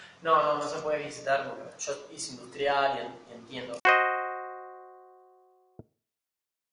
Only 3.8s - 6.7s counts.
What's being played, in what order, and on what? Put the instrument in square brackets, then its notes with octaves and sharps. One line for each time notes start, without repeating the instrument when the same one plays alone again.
[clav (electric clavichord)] F#4 C5 D#5